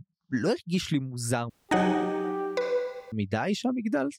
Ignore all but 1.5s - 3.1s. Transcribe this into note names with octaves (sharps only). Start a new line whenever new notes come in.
F#3 D#4 G4 F#5 G#5
B4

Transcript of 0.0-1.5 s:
לא הרגיש לי מוזר